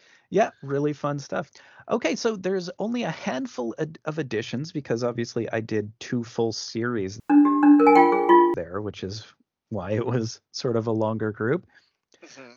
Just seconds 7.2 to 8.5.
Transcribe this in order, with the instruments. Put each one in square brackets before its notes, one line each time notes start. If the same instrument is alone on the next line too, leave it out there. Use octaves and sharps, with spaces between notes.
[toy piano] D4
G4
D4
A#4
G#5
F4 G5
G#4
F4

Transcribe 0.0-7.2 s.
Yeah, really fun stuff. Okay, so there's only a handful of additions because obviously I did two full series